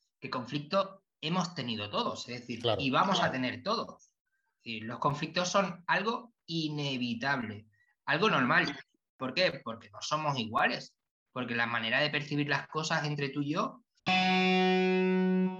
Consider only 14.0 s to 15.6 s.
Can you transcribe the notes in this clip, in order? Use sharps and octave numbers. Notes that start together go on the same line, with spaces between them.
F#3 F#4